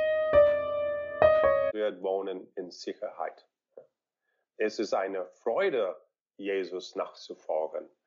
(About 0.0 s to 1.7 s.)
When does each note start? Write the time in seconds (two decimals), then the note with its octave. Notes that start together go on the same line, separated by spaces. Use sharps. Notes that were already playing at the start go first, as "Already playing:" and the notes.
Already playing: D#5
0.33 D5
1.22 D#5
1.44 C#5